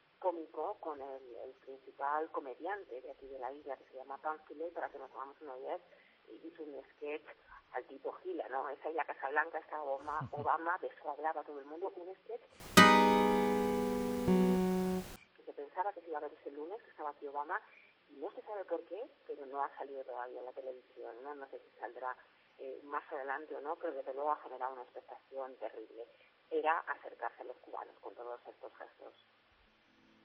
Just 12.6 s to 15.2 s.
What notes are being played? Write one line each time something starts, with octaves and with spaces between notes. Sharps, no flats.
G3 B3 D#4 G#4 B4
F#3